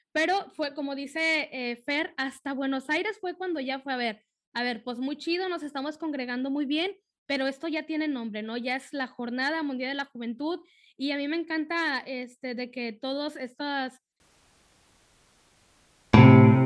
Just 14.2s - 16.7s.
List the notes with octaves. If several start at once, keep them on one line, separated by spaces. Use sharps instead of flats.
A2 C3